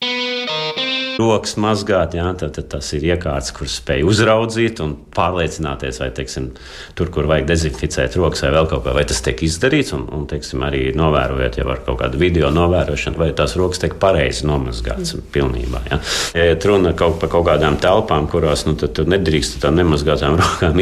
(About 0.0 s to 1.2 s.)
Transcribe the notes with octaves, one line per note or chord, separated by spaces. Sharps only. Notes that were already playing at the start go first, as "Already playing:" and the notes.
B3
A#4 D#5
C4